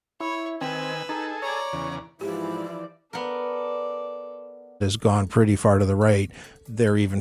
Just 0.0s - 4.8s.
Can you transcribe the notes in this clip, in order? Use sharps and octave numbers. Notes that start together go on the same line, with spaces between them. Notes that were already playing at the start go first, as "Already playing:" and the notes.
E4 C#5
D#3 C4 B4 G#5 E6
D#4 G#4 A4
C#5 D5 A#5
E2 C#3
G#2 E3 F3 E4 G4 D5
B3 A4 A#4 D5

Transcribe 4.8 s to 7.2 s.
has gone pretty far to the right, they're even